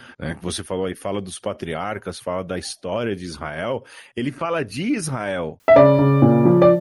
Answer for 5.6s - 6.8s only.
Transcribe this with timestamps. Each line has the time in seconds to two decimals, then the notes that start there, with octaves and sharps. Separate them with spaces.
5.68 E5
5.76 C#3 D5
5.99 C#3
6.22 A#2
6.45 F3
6.62 D5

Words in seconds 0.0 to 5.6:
né, que você falou aí, fala dos patriarcas, fala da história de Israel. Ele fala de Israel.